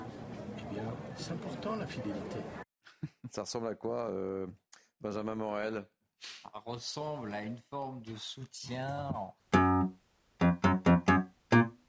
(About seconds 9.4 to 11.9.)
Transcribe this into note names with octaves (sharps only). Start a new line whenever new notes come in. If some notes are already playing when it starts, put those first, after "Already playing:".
F#2
F2
F#2
F2
F#2
A#2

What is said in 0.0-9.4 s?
Eh bien, c'est important la fidélité. Ça ressemble à quoi, euh, Benjamin Morel? Ça ressemble à une forme de soutien,